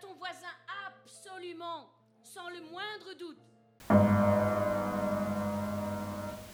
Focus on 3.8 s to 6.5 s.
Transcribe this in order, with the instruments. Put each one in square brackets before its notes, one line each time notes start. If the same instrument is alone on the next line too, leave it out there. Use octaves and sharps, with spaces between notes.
[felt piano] G1 G#2